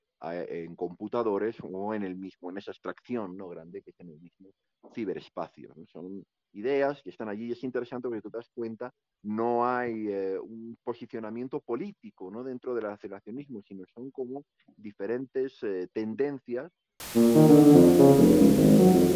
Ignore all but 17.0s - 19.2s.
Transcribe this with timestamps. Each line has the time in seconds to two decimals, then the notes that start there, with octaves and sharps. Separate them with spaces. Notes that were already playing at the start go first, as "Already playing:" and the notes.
17.15 A#2
17.35 D#3
17.49 D3
17.61 D3
17.75 F2
17.99 C#3
18.17 F1
18.40 C#2
18.57 G#1
18.78 F#3
18.94 F2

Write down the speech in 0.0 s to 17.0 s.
en computadores o en el mismo, en esa abstracción ¿no? grande que es en el mismo ciberespacio. Son ideas que están allí y es interesante porque te das cuenta, no hay eh, un posicionamiento político ¿no? dentro del aceleracionismo, sino son como diferentes eh, tendencias,